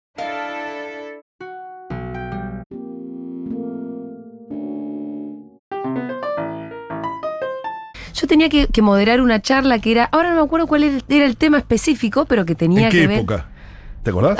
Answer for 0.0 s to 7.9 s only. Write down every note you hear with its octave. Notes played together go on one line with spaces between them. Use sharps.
D4 E4 A4 A#4 D#5 F5
F#4
B1
G5
G3
F2 A#3 G4
A3 A#3
D2 C#4 F#4
G4
C3
B3
C5
D5
A1
A#4
A1
B5
D#5
C5
A5